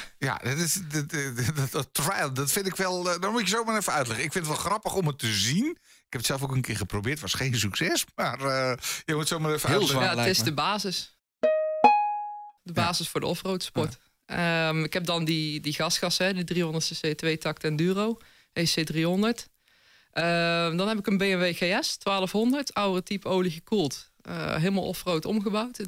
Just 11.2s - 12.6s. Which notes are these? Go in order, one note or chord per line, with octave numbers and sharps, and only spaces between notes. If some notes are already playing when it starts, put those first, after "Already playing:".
D#5
G#5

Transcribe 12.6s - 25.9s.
De basis ja. voor de offroad sport. Ja. Um, ik heb dan die, die gasgas, hè, de 300cc 2-takt Enduro, EC300. Um, dan heb ik een BMW GS 1200, oude type olie gekoeld. Uh, helemaal offroad omgebouwd.